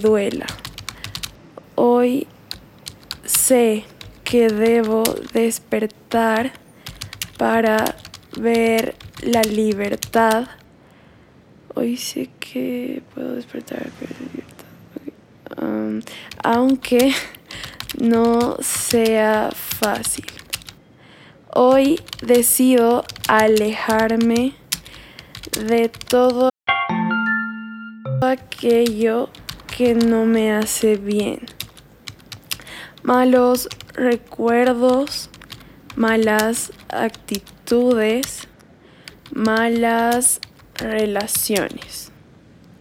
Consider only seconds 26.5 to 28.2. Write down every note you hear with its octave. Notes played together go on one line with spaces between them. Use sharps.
F5 G5 C#6
F3 A3
F6
A6
C3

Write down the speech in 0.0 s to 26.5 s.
duela. Hoy sé que debo despertar para ver la libertad. Hoy sé que puedo despertar. Um, aunque no sea fácil. Hoy decido alejarme de todo